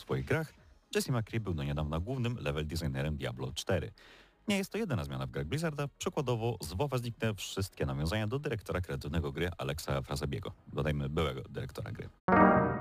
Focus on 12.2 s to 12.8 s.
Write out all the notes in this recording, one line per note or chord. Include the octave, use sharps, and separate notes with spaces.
F#3 G3 A#3 D#4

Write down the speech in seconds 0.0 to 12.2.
swoich grach. Jesse McCree był do niedawna głównym level designerem Diablo 4. Nie jest to jedyna zmiana w grach Blizzarda. Przykładowo z WoWa zniknęły wszystkie nawiązania do dyrektora kreatywnego gry Alexa Frazabiego. Dodajmy byłego dyrektora gry.